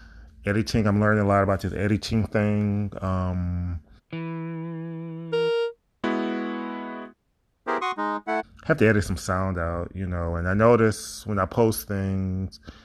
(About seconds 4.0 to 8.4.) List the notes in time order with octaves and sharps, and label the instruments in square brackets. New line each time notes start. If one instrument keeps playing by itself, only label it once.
[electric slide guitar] E3
[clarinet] A#4
[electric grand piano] G#3 B3 E4 F#4
[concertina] B3 E4 G4 G#4 A#4 C5
F#4 C6 C#6 D#6
G#3 D#4
A3 E4 F#5